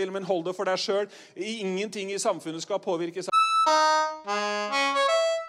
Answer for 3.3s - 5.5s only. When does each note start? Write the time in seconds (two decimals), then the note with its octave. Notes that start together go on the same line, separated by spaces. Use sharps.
3.33 E6
3.66 D#4
4.27 G#3
4.71 C#4
4.94 C#5
5.08 E5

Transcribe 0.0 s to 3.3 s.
vil, men hold det for deg sjøl. Ingenting i samfunnet skal påvirkes